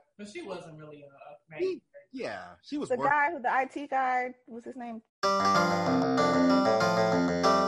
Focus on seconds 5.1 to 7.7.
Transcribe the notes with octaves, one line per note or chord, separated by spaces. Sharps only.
G3 G4
G2 G4
G2 F3 F4
G2
C2
C2
F2 D4
F2
G3
A2
A2 F3 F4
A2
F2
F2
G3 A3 G4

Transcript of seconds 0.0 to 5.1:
But she wasn't really a main. He- Yeah, she was the working. guy who the IT guy, was his name?